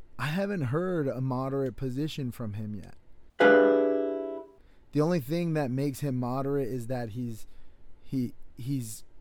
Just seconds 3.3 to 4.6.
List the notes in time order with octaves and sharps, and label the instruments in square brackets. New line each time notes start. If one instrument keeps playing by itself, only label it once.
[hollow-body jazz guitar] D4 E4 G4 G#4 B4 F5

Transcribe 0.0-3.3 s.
I haven't heard a moderate position from him yet.